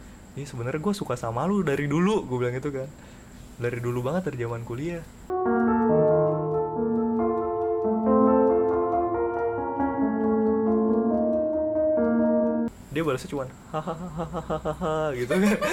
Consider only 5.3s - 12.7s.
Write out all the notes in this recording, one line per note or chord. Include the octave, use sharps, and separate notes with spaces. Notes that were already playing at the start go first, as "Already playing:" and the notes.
Already playing: F#4
A#3
A4
D#3
F4
A4
A4
A#3
A4
F4
A4
F4
A3
C4
A4
F4
F4
F4
A#4
A#4
C#4
C#4
A3
C#4
A3
F4
A#3
D#4
D#4
D#4
D#4
A#3
D#4
A#3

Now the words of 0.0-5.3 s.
iya sebenarnya gue suka sama lu dari dulu gue bilang gitu kan. Dari dulu banget dari zaman kuliah.